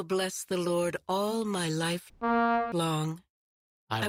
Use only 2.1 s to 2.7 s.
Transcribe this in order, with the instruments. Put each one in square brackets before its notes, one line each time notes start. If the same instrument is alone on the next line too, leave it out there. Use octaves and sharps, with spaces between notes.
[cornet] A#3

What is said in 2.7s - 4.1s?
long. I